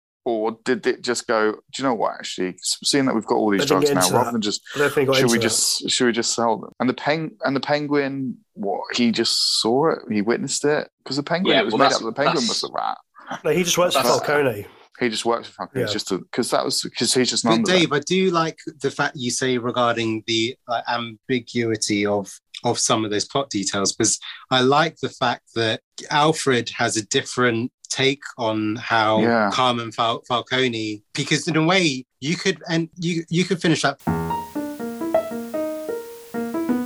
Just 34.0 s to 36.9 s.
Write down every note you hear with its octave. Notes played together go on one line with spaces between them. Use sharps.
E2
A#5
D4
A#3
E4
E5
A#3
D#4
A#4
A#3
E4
B3